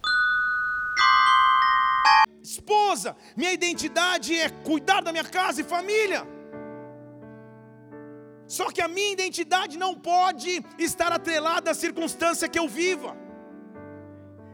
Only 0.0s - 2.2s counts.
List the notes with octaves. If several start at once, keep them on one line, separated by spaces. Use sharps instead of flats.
D#6 F#6
C6 D6 D#6 G6 B6 C7
C6 G7
A#6
G#5 A5 C#6 G#6 A#6